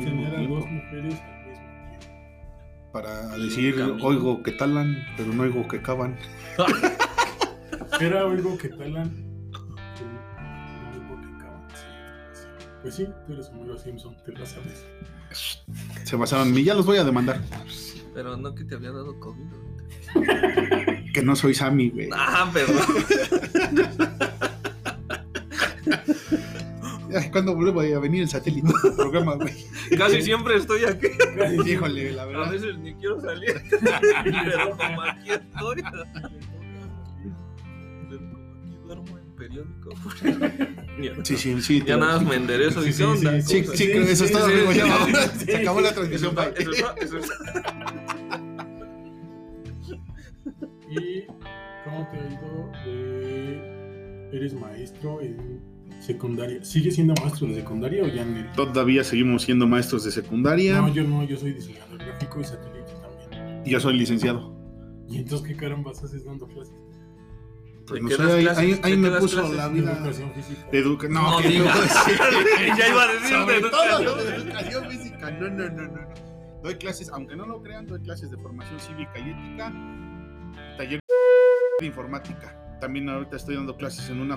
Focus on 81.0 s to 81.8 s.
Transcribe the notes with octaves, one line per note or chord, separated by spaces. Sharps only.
B4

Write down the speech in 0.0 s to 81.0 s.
al mismo tener a tiempo dos mujeres al mismo tiempo. para decir, oigo que talan, pero no oigo que cavan. Era algo que talan, pero no algo que acaban. Sí, sí. Pues sí, tú eres Homero Simpson, te la sabes. Se basaron en mí, ya los voy a demandar. Pero no que te había dado COVID. Que no soy Sammy, güey. Ah, perdón. ¿Cuándo vuelve a venir el satélite programa, güey? Casi siempre estoy aquí. Híjole, la A verdad. veces ni quiero salir. Pero como aquí estoy. Duermo en periódico. Sí, sí, sí. ya nada más me enderezo y Sí, ¿qué sí, onda? Sí, ¿Cómo sí, eso es todo. Se acabó la Eso transmisión, eso está- ¿Y cómo te ha ido? de- ¿Eres maestro en secundaria? ¿Sigues siendo maestro de secundaria o ya en el... Todavía seguimos siendo maestros de secundaria. No, yo no, yo soy diseñador gráfico y satélite también. y yo soy licenciado. ¿Y entonces qué carambas haces dando clases? Pues ¿De no sé, clases? ahí- ¿De ahí qué me puso clases? la De vida. educación física. de educa- no, No que educación. Ya iba a decir Sobre de todo educación. de educación física. No, no, no, no, no. Doy clases, aunque no lo crean, doy clases de formación cívica y ética, taller